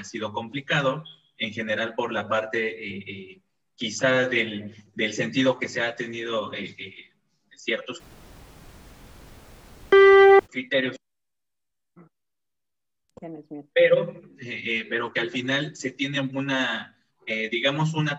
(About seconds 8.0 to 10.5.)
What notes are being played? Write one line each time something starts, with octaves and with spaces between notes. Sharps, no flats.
G4